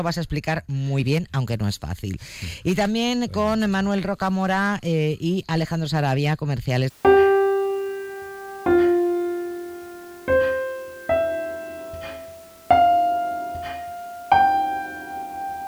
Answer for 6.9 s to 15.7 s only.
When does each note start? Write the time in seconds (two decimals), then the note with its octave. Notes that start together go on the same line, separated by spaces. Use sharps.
7.05 G4
8.66 F4
10.28 C5
11.09 E5
12.71 F5
14.32 G5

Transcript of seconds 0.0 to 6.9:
vas a explicar muy bien, aunque no es fácil. Y también con Manuel Rocamora eh, y Alejandro Sarabia, comerciales